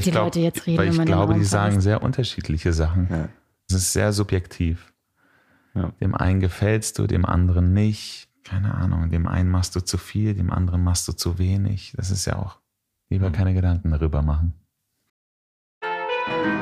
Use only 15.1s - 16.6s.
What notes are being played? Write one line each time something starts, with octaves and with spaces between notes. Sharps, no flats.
F3 A4 A#5 F6
B4
B1 B2 E3
B1 G#2 C3 D#4